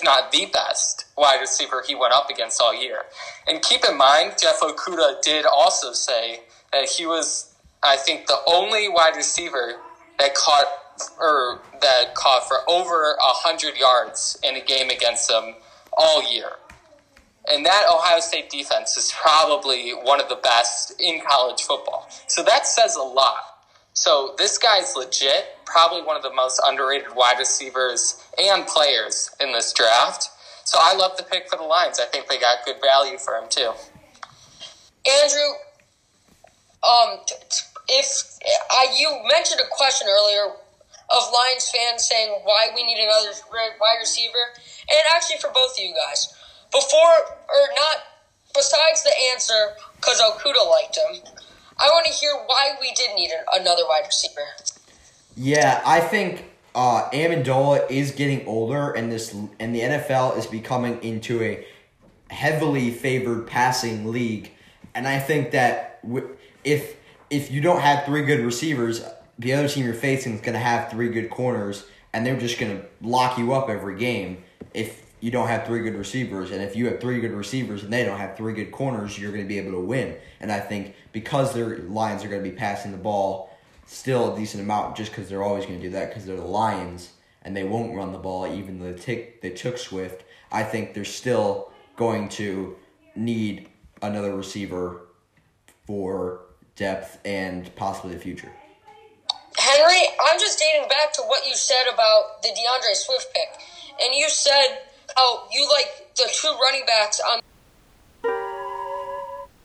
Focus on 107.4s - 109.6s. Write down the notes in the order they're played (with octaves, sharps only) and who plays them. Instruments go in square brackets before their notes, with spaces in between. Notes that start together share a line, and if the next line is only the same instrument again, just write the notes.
[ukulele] G4 A#4 [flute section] C#5 A#5 B5